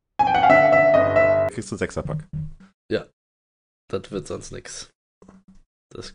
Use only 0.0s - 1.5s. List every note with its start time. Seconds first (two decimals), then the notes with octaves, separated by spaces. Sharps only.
0.19 G#5
0.27 G5
0.35 F#5
0.43 F5
0.49 D3 E5
0.72 E5
0.94 G1 D#5
1.16 E5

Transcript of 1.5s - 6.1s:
kriegst du einen Sechserpack. Das wird sonst nix. Das